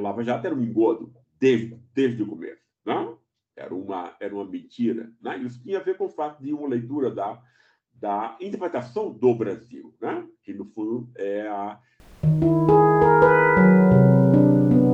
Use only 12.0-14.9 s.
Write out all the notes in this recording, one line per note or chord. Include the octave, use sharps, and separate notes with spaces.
D#3
E4
G#4
A#4
B4
F#3
C3
D4
B3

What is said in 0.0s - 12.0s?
Lava Jato era um engodo desde, desde o começo. Não? Era, uma, era uma mentira. Né? Isso tinha a ver com o fato de uma leitura da da interpretação do Brasil, né? que, no fundo, é a,